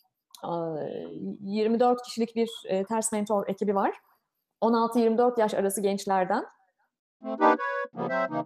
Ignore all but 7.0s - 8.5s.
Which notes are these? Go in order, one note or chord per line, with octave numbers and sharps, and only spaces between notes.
A3 C4
A#3 B3 D4 D#4 G4 B4
B4 C#5
C#3 F3 G3 A#3 B3
F#3 C4 C5 E5
C#3 E3 A#3 D#4